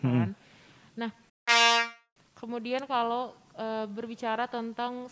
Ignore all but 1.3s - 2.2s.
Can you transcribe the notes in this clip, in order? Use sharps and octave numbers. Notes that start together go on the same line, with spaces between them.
A#3